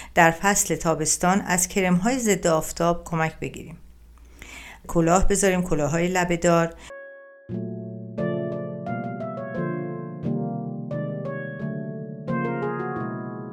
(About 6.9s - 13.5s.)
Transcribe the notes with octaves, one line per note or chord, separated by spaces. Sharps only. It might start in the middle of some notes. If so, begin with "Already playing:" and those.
Already playing: C#5
A#2 F#3 A3
C#3 F3 A3 D5
D5
B2 G3 A#3 F5
F5
E5
C#5
D3 F3 A#3 C5
C3 D#3 G3 A#3
C3 D#3 G#3 D5
C#5
D3 F#3 A3
C#3 F3 A#3 C5
A#4
G#4
F#4
B2 G#3 E4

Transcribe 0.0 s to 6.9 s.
در فصل تابستان از کرم های ضد آفتاب کمک بگیریم. کلاه بذاریم کلاه های لبه